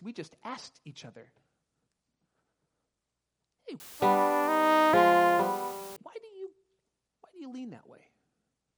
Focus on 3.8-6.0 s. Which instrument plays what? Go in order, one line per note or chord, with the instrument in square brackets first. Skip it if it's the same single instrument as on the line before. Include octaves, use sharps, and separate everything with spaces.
[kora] G3 B3 [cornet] D4
[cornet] D#4
[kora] F3 G#3 [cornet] F4
[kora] G3 B3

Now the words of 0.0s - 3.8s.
we just asked each other, hey,